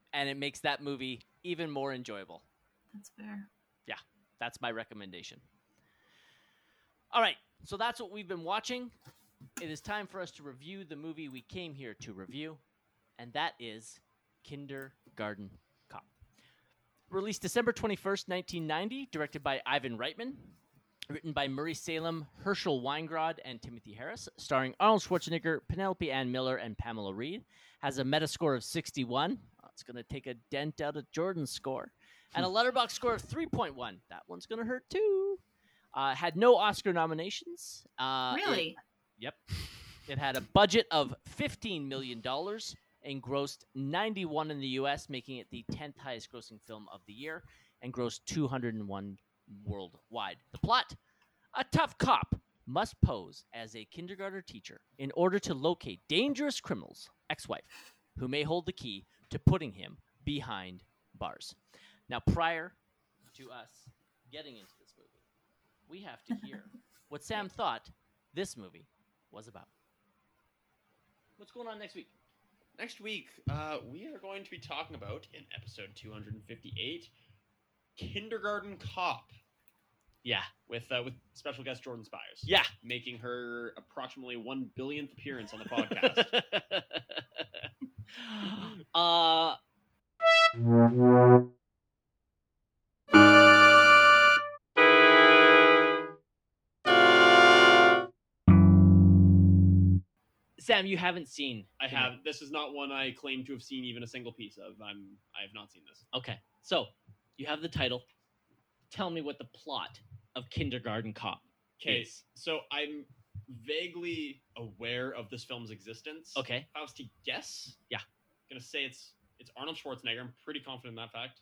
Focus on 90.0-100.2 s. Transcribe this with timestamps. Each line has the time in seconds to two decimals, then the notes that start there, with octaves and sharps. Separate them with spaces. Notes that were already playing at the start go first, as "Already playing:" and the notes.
90.22 E5
90.56 A#2
90.90 B2
93.14 G#2 D5 D6 F6 F#6
94.77 D#3 E3 E4 G#4 B4
96.87 A2 C3 F4 F#4 D5 F5
98.48 F#2 E3